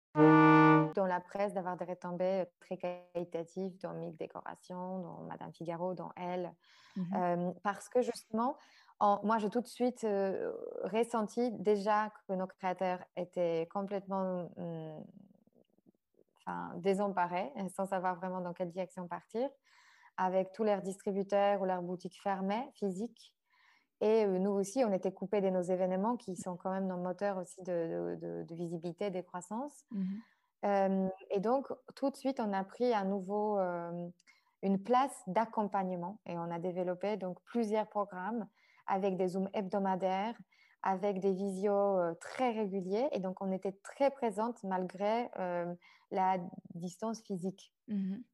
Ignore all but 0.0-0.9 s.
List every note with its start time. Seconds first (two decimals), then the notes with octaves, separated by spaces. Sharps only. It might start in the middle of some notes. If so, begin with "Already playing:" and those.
0.17 D#3 D4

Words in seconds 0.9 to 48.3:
dans la presse, d'avoir des retombées très qualitatives dans Mic Décoration, dans Madame Figaro, dans Elle. Mhm. Euh, parce que justement, moi, j'ai tout de suite euh, ressenti déjà que nos créateurs étaient complètement enfin, désemparés, sans savoir vraiment dans quelle direction partir, avec tous leurs distributeurs ou leurs boutiques fermées, physiques. Et euh, nous aussi, on était coupés de nos événements qui sont quand même nos moteurs aussi de, de, visibilité de croissance. Mhm. Euh, et donc, tout de suite, on a pris à nouveau euh, une place d'accompagnement et on a développé donc plusieurs programmes avec des Zooms hebdomadaires, avec des visios très réguliers. Et donc, on était très présente malgré la distance physique. Mhm.